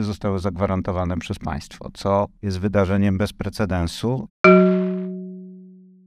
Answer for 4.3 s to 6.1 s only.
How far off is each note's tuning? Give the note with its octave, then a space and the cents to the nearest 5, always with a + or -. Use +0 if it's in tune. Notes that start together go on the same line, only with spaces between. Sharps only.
F#3 +0 F#4 +0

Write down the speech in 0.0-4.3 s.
zostały zagwarantowane przez państwo, co jest wydarzeniem bez precedensu,